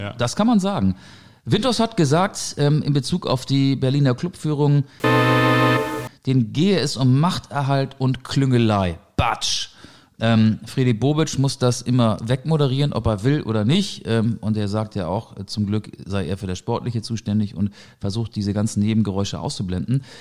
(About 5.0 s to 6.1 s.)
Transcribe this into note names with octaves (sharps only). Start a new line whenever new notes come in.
B2 C4 D#4 A4